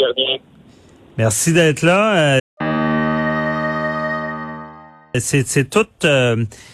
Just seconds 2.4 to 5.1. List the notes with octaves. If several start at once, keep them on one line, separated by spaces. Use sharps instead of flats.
D#2 D#5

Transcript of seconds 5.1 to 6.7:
Euh, c'est tout... Euh,